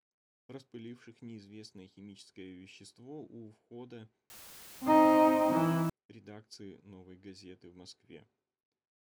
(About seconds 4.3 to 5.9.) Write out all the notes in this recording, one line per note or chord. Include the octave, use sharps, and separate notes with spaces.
C4 D#4
E3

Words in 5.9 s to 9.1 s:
редакции «Новой газеты» в Москве.